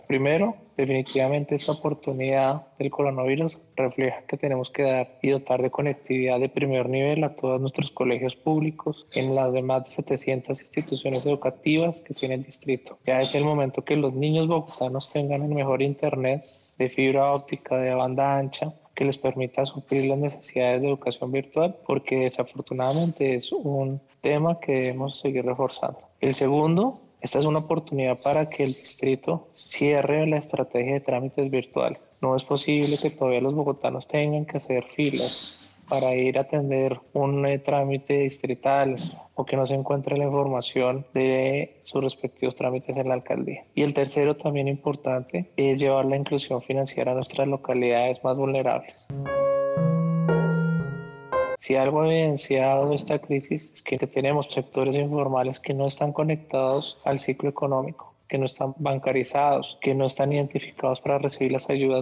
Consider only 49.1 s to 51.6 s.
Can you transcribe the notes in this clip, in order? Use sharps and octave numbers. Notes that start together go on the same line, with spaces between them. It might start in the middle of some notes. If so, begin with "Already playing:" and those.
Already playing: C#3
C#5
E3
A#4
C#3
C5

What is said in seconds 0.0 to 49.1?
Primero, definitivamente esta oportunidad del coronavirus refleja que tenemos que dar y dotar de conectividad de primer nivel a todos nuestros colegios públicos en las demás de 700 instituciones educativas que tiene el distrito. Ya es el momento que los niños bogotanos tengan el mejor internet de fibra óptica de banda ancha que les permita suplir las necesidades de educación virtual, porque desafortunadamente es un tema que debemos seguir reforzando. El segundo, esta es una oportunidad para que el distrito cierre la estrategia de trámites virtuales. No es posible que todavía los bogotanos tengan que hacer filas para ir a atender un eh, trámite distrital o que no se encuentre la información de sus respectivos trámites en la alcaldía. Y el tercero también importante es llevar la inclusión financiera a nuestras localidades más vulnerables.